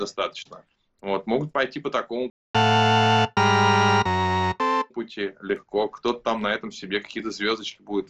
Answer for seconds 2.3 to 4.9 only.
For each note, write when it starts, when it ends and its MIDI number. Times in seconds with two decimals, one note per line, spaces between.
2.55 3.25 45
2.55 3.25 77
2.55 3.25 78
2.55 3.25 81
3.37 4.02 44
3.37 4.02 55
3.37 4.02 82
3.37 4.02 83
3.37 4.02 89
4.05 4.51 42
4.05 4.51 82
4.60 4.81 60
4.60 4.81 69